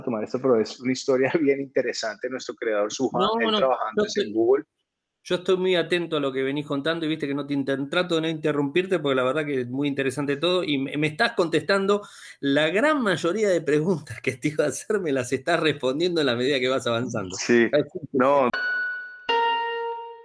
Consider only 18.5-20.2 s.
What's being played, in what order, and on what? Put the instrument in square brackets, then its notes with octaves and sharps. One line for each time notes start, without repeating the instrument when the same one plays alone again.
[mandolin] F#6
A#4